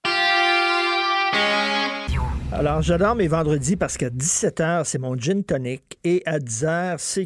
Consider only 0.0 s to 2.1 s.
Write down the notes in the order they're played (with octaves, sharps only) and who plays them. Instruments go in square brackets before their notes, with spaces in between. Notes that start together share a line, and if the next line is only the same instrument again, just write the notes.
[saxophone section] F4 [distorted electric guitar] G4
[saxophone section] G#3 [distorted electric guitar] C#4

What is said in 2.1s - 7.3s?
Alors, j'adore mes vendredis parce qu'à 17h, c'est mon gin tonic et à 10h, c'est